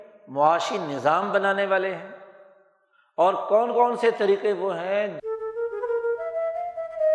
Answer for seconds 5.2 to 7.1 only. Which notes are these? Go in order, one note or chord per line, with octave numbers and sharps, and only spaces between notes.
A4
A4
A#4
G#4
B4
A#4
A#4
E5
E5
F5
E5
E5
D#5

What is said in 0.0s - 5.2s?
معاشی نظام بنانے والے ہیں؟ اور کون کون سے طریقے وہ ہیں